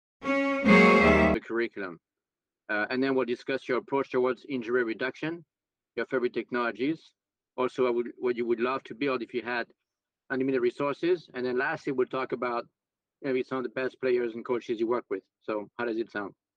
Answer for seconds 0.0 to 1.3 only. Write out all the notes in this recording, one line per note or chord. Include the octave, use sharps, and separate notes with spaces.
C#4
F#3 G#3 A#3 G#4 C5 C#5
D#2 G3 E5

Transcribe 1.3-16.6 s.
the curriculum. Uh, and then we'll discuss your approach towards injury reduction, your favorite technologies, also what you would love to build if you had unlimited resources. And then lastly, we'll talk about maybe some of the best players and coaches you work with. So how does it sound?